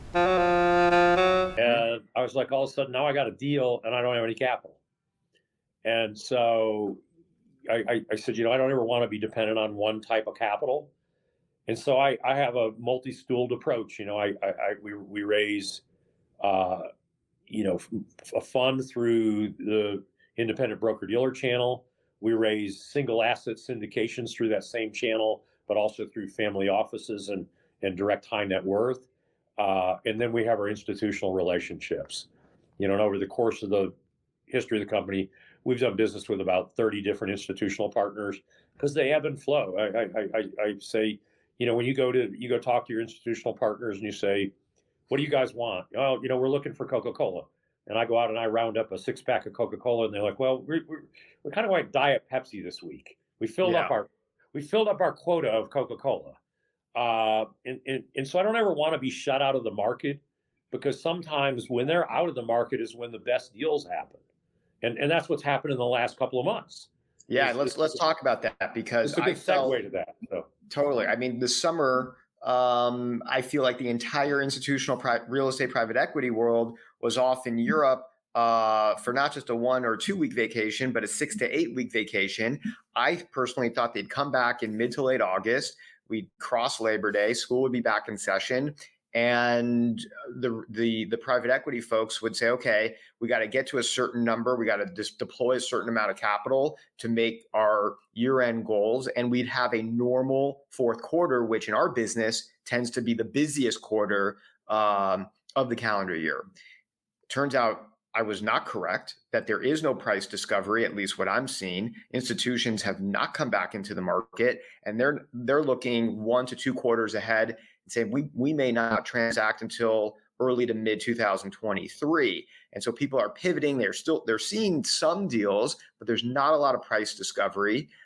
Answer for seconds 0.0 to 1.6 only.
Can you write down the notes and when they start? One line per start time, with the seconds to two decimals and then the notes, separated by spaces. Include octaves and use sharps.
0.15 F3
0.26 F#3
0.38 F3
0.91 F3
1.17 F#3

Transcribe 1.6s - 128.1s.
And I was like, all of a sudden, now I got a deal, and I don't have any capital. And so I, I, I said, you know, I don't ever want to be dependent on one type of capital. And so I, I have a multi-stooled approach. You know, I, I, we, we raise, uh, you know, a fund through the independent broker dealer channel. We raise single asset syndications through that same channel, but also through family offices and, and direct high net worth. Uh, and then we have our institutional relationships. You know, and over the course of the history of the company, we've done business with about 30 different institutional partners because they ebb and flow. I, I, I, I say, you know, when you go to you go talk to your institutional partners and you say, "What do you guys want?" Oh, you know, we're looking for Coca Cola and I go out and I round up a six pack of Coca Cola, and they're like, "Well, we're, we're, we're kind of like Diet Pepsi this week. We filled yeah. up our we filled up our quota of Coca Cola, uh, and, and and so I don't ever want to be shut out of the market because sometimes when they're out of the market is when the best deals happen, and and that's what's happened in the last couple of months. Yeah, it's, let's it's, let's talk about that because it's a good I felt, to that. So. Totally. I mean, the summer um, I feel like the entire institutional pri- real estate private equity world was off in Europe uh, for not just a one or two week vacation, but a six to eight week vacation. I personally thought they'd come back in mid to late August. We'd cross Labor Day, school would be back in session, and the the the private equity folks would say okay we got to get to a certain number. We got to just deploy a certain amount of capital to make our year end goals. And we'd have a normal fourth quarter which in our business tends to be the busiest quarter um, of the calendar year. Turns out I was not correct that there is no price discovery, at least what I'm seeing. Institutions have not come back into the market and they're they're looking one to two quarters ahead and saying we we may not transact until early to mid 2023. And so people are pivoting. They're still they're seeing some deals, but there's not a lot of price discovery.